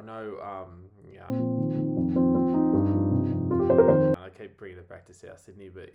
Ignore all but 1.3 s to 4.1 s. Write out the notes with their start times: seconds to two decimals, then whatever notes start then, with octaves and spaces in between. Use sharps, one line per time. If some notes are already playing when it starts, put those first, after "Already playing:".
Already playing: A#2 C4
1.39 F3
1.58 D#3
1.77 D#3
1.97 F2
2.15 F3 C4
2.35 F3 C4
2.54 F3 D#4
2.73 G2
2.93 F3
3.11 C3
3.31 F2
3.51 F2 F4
3.59 G4
3.69 F2 C5
3.78 A#4
3.88 D#3 C5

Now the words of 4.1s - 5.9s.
and I keep bringing it back to South Sydney, but